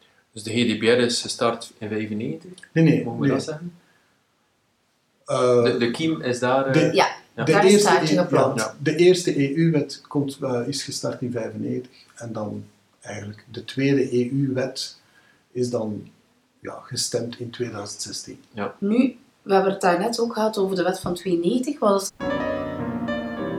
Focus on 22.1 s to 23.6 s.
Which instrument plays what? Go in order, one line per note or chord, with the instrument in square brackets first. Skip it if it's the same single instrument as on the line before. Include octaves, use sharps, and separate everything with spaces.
[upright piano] F#2 D3 F#3 B3 [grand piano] C#5
[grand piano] D5
D#5
[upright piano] B1 A#2 F3 A#3
[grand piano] D5
[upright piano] E3 G3 C4 [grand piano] C#5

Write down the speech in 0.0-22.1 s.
Dus de GDPR is gestart in 95, Nee, nee. mogen we nee. dat zeggen? Eh, De, de kiem is daar... eh, de- Ja, Ja. de, daar is eerste, E- op ja. Ja. de eerste EU-wet komt, eh, is gestart in 1995 en dan eigenlijk de tweede EU-wet is dan ja, gestemd in 2016. Nu, we hebben het daar net ook gehad over de wet van 92, was het